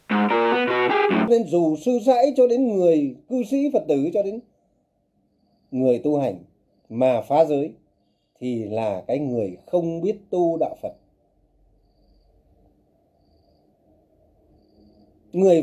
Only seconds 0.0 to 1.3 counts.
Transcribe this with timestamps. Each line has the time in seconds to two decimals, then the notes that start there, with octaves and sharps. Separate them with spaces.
0.11 G#2
0.31 A#2 A#4
0.52 B3
0.68 B2 F#4
0.90 G4 G#4
1.11 F#2 A2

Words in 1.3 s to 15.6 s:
nên dù sư sãi cho đến người cư sĩ phật tử, cho đến người tu hành mà phá giới thì là cái người không biết tu đạo phật. Người